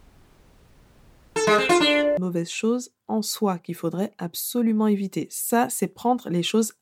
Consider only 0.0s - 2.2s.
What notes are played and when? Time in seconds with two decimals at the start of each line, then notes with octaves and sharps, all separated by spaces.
1.36 A4
1.47 G#3
1.58 C4
1.69 F4
1.80 D4